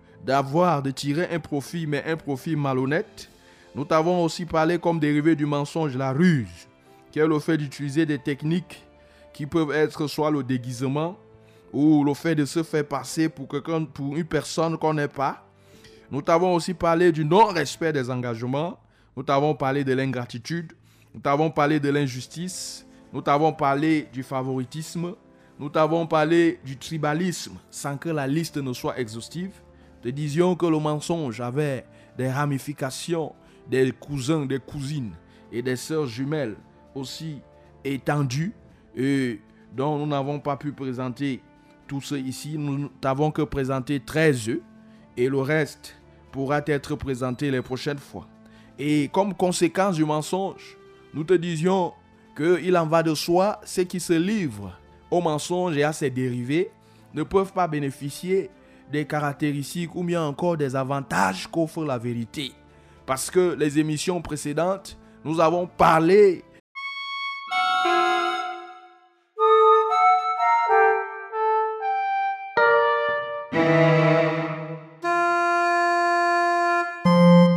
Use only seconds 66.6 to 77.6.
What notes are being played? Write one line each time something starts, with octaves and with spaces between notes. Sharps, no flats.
C#6
F#5 C#6 E6 F6
F4 G#4
A4 D#6
F#5 E6
E6
F5 A#5 E6
G4 A4
A4
G5
A#4 D5
D#3 E3
F4
F3 C6